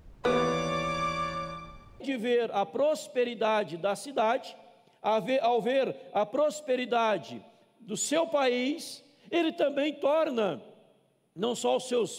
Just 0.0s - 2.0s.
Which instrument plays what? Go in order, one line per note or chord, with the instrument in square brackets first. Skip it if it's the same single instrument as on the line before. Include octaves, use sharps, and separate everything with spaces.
[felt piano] D#2 E3 [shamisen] B3 [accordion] C#5 D5 [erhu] D6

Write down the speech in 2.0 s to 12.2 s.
de ver a prosperidade da cidade, ao ver a prosperidade do seu país, ele também torna não só os seus